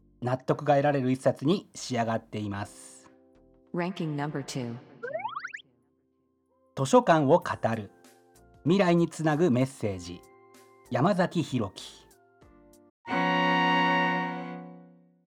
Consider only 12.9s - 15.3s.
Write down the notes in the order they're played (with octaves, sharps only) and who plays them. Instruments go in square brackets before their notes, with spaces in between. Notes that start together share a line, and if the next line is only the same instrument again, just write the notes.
[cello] F3 B3 [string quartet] C#4 C#5 F#5 [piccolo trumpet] A#5